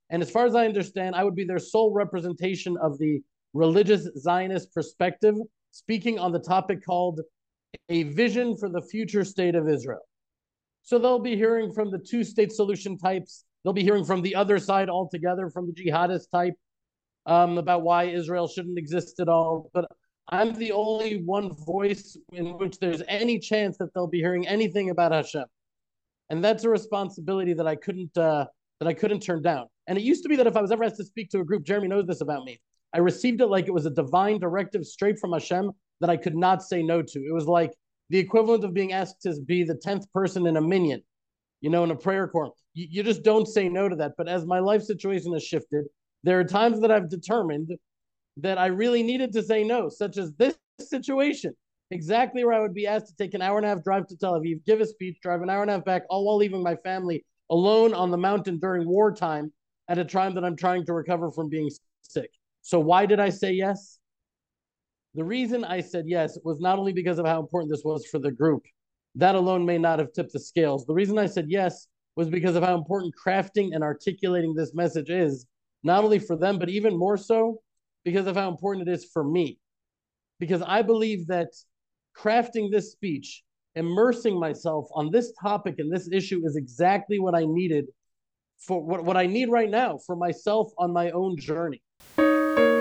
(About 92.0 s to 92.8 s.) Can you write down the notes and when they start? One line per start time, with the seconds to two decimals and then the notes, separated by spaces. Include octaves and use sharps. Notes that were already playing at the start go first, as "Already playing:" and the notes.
92.18 D#4 C#5
92.57 A#3 C#5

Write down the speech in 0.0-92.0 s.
And as far as I understand, I would be their sole representation of the religious Zionist perspective, speaking on the topic called A Vision for the Future State of Israel. So they'll be hearing from the two state solution types. They'll be hearing from the other side altogether, from the jihadist type, um, about why Israel shouldn't exist at all. But I'm the only one voice in which there's any chance that they'll be hearing anything about Hashem, and that's a responsibility that I couldn't uh, that I couldn't turn down. And it used to be that if I was ever asked to speak to a group, Jeremy knows this about me. I received it like it was a divine directive straight from Hashem that I could not say no to. It was like the equivalent of being asked to be the tenth person in a minyan, you know, in a prayer corps. You, you just don't say no to that. But as my life situation has shifted, there are times that I've determined that I really needed to say no, such as this situation, exactly where I would be asked to take an hour and a half drive to Tel Aviv, give a speech, drive an hour and a half back, all while leaving my family alone on the mountain during wartime at a time that I'm trying to recover from being sick. So, why did I say yes? The reason I said yes was not only because of how important this was for the group, that alone may not have tipped the scales. The reason I said yes was because of how important crafting and articulating this message is, not only for them, but even more so because of how important it is for me. Because I believe that crafting this speech, immersing myself on this topic and this issue is exactly what I needed for what, what I need right now for myself on my own journey.